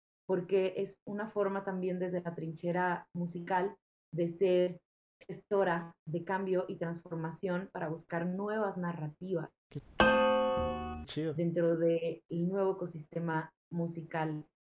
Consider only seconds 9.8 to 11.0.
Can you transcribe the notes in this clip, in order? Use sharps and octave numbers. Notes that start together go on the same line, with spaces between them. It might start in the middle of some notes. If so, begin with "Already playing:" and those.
A3 C4 F#4 C5 A5 D#6
D#2 D3